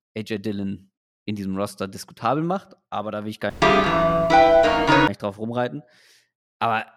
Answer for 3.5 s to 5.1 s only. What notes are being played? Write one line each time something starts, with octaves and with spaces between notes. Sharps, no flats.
G3 A3 C4 F4 G4 G#4
F#2 E3
E4 B4 G5
F#2 A#3 D#4
C#3 D#4 A4 B4 C#5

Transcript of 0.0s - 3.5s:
AJ Dillon in diesem Roster diskutabel macht. Aber da will ich gar